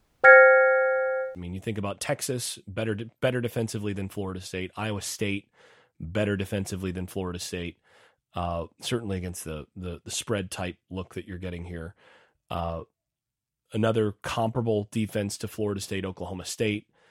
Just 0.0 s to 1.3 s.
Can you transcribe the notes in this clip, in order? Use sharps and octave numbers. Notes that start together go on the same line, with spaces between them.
C5 G5 F6 G#6 A#6 C#7